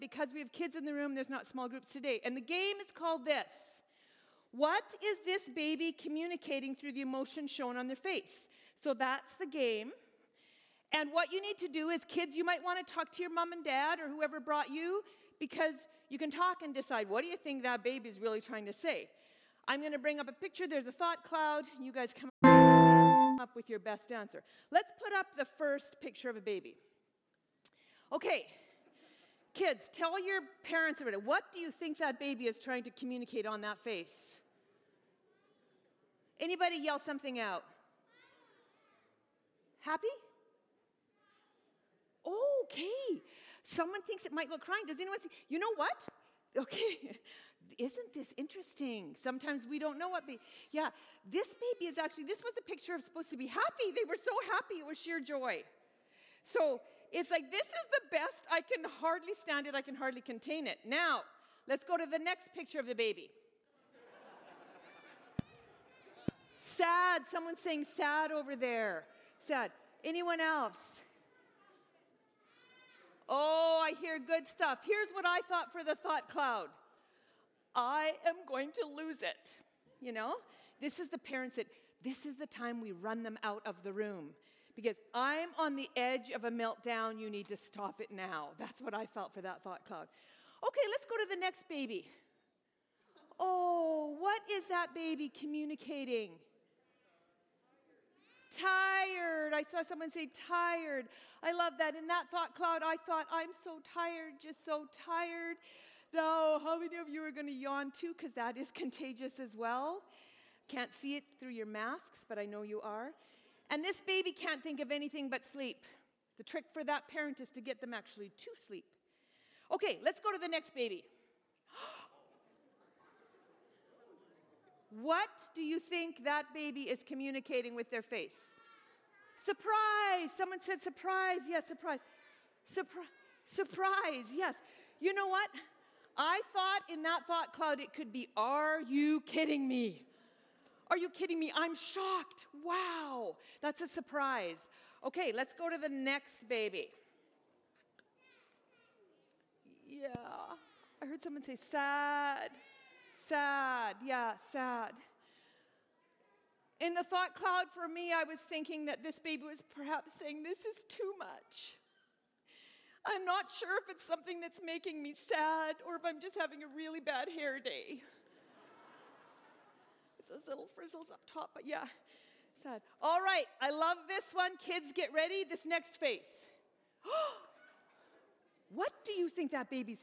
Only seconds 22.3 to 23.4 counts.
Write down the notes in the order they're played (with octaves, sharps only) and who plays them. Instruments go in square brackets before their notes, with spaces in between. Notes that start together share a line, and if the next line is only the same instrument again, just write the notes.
[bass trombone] E3 [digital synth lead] C4 [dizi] A5